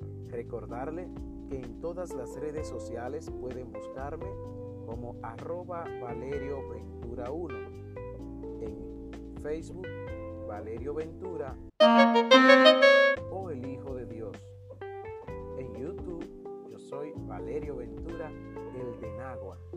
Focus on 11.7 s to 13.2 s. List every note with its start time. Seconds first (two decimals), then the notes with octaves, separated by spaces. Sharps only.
11.80 A#3 D#5
11.97 C#5
12.15 A#4
12.31 C4 C5
12.48 C#5
12.65 D#5
12.82 C#5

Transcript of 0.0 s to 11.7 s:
Recordarle que en todas las redes sociales pueden buscarme como arroba Valerio Ventura 1. En Facebook, Valerio Ventura